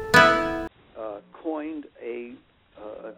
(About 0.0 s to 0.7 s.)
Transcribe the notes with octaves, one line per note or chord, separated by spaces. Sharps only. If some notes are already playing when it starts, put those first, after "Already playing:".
Already playing: A4
B3 E4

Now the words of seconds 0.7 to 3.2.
uh, coined a uh,